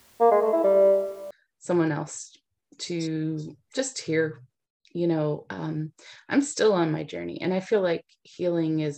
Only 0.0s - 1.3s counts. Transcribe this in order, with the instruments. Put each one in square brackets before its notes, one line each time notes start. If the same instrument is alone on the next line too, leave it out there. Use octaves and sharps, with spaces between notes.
[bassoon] A#3
G#3
A3
E4
G3